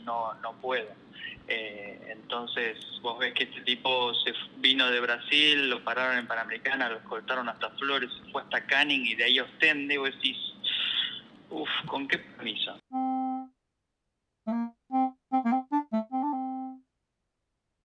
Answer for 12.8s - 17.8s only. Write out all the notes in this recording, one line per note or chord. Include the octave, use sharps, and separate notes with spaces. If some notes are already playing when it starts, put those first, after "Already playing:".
C4
A3
A#3
C4
C4
A#3
C4
D4
A3
C4
D4
C4